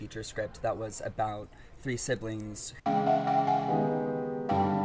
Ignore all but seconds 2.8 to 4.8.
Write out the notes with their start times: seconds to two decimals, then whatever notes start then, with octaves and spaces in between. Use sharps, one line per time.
2.86 C#3 E3 G#3 C#4 F5 G5
3.06 E5 F#5
3.27 F5 G5
3.47 F#5 G#5
3.68 D#3 G#3 B3 D#4 G4
4.49 G2 D3 G3 F5 G5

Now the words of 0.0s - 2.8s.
feature script that was about three siblings